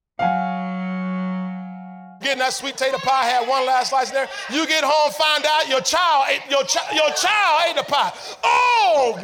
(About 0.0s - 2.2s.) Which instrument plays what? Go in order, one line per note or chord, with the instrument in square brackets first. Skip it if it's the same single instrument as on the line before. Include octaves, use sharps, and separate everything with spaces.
[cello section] F#3 [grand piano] F5 F#5 G#5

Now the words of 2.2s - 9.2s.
getting that sweet potato pie, I had one last slice there. You get home, find out your child ate, your, chi- your child ate the pie. Oh